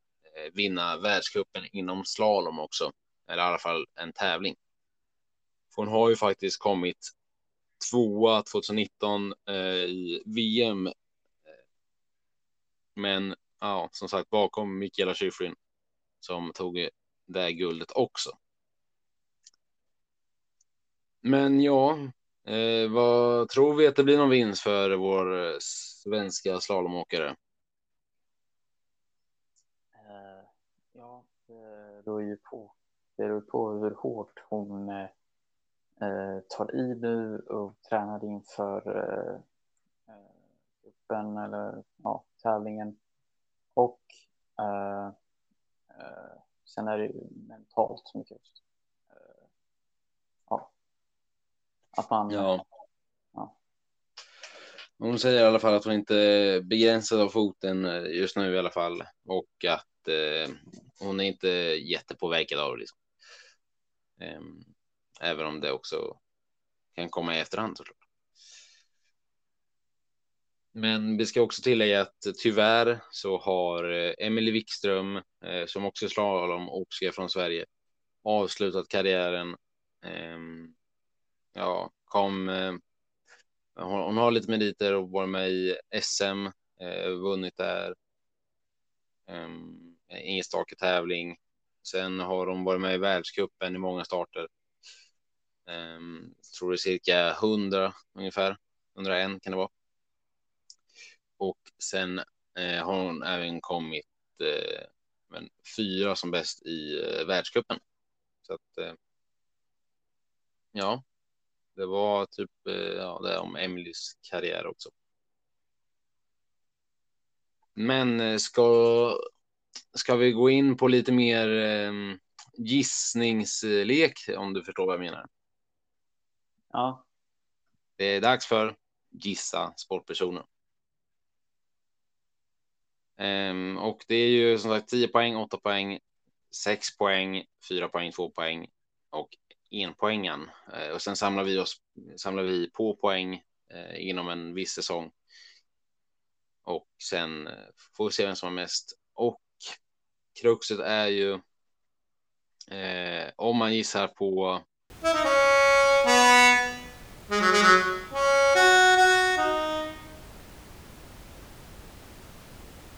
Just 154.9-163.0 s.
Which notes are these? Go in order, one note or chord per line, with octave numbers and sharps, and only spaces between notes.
E4
D#4
C#4
B3
G#3
F#3
G#3
F#3
C#4
F#4
F#4
D#4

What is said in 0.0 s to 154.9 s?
eh, vinna världscupen inom slalom också, eller i alla fall en tävling. Hon har ju faktiskt kommit tvåa 2019 eh, i VM. Eh, men ja, som sagt bakom Mikaela Schifrin som tog det guldet också. Men ja, eh, vad tror vi att det blir någon vinst för vår eh, svenska slalomåkare? Eh, ja, det beror ju på. Det beror på hur hårt hon eh, uh, tar i nu och tränar inför uh, cupen eller ja, tävlingen. Och uh, Sen är det ju mentalt mycket. Eh, ja. Att man... Ja. ja. Hon säger i alla fall att hon inte är begränsad av foten eh, just nu i alla fall och att eh, hon är inte jättepåverkad av det. Liksom. Även om det också kan komma i efterhand såklart. Men vi ska också tillägga att tyvärr så har eh, Emily Wikström, eh, som också är slalom och ska från Sverige, avslutat karriären. Ehm, ja, kom. Eh, hon har lite meriter och var med i SM, vunnit där. Ehm, enstaka tävling. Sen har hon varit med i världscupen i många starter. Ehm, tror det är cirka 100 ungefär. 101 kan det vara. Och sen eh, har hon även kommit eh, men, fyra som bäst i eh, världscupen. Så att eh, ja, det var typ ja, det om Emelies karriär också. Men ska, ska vi gå in på lite mer ehm, gissningslek om du förstår vad jag menar? Ja. Det är dags för gissa sportpersoner. Um, ehm, och det är ju som sagt 10 poäng, 8 poäng, 6 poäng, 4 poäng, 2 poäng och enpoängen. Uh, och sen samlar vi oss, samlar vi på poäng uh, inom en viss säsong. Och sen eh, får vi se vem som har mest. Och kruxet är ju uh, om man gissar på